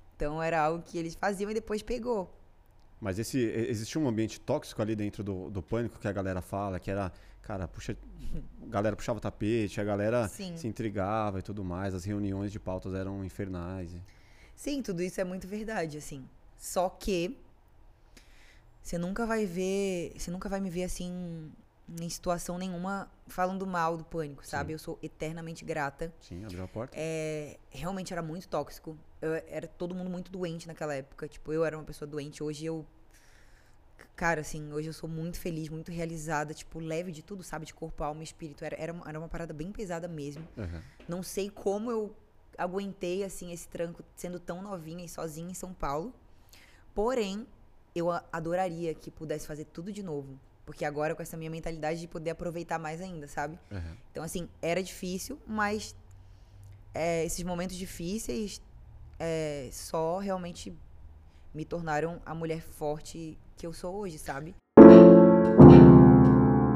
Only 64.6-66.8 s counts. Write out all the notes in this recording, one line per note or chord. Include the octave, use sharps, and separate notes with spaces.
F3 A3 C#4 E4
D2 C3 F3 G#3 B3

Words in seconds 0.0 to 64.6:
Então era algo que eles faziam e depois pegou. Mas esse, existia um ambiente tóxico ali dentro do, do pânico que a galera fala, que era, cara, puxa, a galera puxava tapete, a galera Sim. se intrigava e tudo mais, as reuniões de pautas eram infernais. Sim, tudo isso é muito verdade, assim. Só que você nunca vai ver, você nunca vai me ver assim em situação nenhuma falando mal do pânico, sabe? Sim. Eu sou eternamente grata. Sim, abriu a porta. É, realmente era muito tóxico. Eu, era todo mundo muito doente naquela época. Tipo, eu era uma pessoa doente. Hoje eu. Cara, assim, hoje eu sou muito feliz, muito realizada, tipo, leve de tudo, sabe? De corpo, alma e espírito. Era, era, uma- era uma parada bem pesada mesmo. Aham. Não sei como eu aguentei, assim, esse tranco sendo tão novinha e sozinha em São Paulo. Porém, eu adoraria que pudesse fazer tudo de novo. Porque agora, com essa minha mentalidade de poder aproveitar mais ainda, sabe? aham. Então, assim, era difícil, mas é, esses momentos difíceis é, só realmente me tornaram a mulher forte que eu sou hoje, sabe?